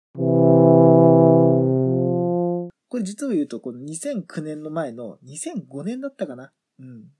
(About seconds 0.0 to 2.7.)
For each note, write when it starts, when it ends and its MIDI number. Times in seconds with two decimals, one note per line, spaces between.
0.18 2.38 48
0.18 1.78 52
1.86 2.68 53